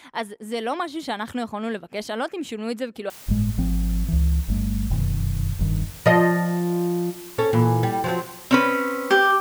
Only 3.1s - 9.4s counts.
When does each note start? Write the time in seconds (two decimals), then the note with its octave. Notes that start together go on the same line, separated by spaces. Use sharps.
3.28 G1 A2 G#3
3.58 G#1 F3 C4
4.08 C#2 E3
4.48 G1 G3 A3
4.90 F1 F#2 B2 D#3
5.59 F1 G2 D#3
6.06 F3 D#5
7.38 C#4 A4 C#5
7.53 A#2 E3
7.83 G3
8.04 F3 F#3 C4
8.51 C4 C#4 B4
9.11 G4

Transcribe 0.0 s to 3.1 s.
אז זה לא משהו שאנחנו יכולנו לבקש, אני לא יודעת אם שינו את זה, וכאילו